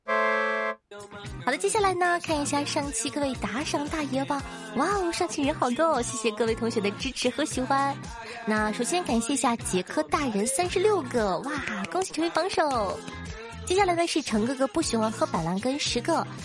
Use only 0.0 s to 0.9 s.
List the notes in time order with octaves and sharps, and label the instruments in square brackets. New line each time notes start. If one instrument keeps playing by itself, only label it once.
[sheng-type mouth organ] A3 C5 C#5 E5 C6 D6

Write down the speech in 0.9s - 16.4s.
好的，接下来呢看一下上期各位打赏大爷吧。哇哦，上期人好多哦，谢谢各位同学的支持和喜欢。那首先感谢一下杰克大人三十六个，哇，恭喜成为榜首。接下来呢是陈哥哥不喜欢喝板蓝根十个，